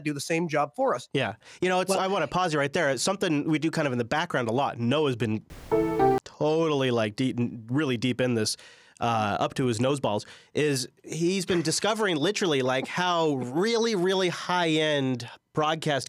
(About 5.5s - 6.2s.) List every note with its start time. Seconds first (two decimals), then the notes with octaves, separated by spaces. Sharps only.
5.71 E3 A4
5.99 C3 G4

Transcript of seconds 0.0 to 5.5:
do the same job for us. Yeah. You know, it's, Well- I want to pause you right there. It's something we do kind of in the background a lot. Noah's been